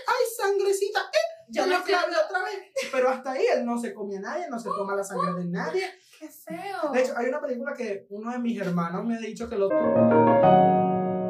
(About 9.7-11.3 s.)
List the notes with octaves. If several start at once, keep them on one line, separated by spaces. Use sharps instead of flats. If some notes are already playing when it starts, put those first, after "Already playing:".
Already playing: D#4 C5 D#5
A#3 C#5
A#2 C5 D#5
D#4 A#4 C#5
C4 C#5 F5
F#3 D#5 F#5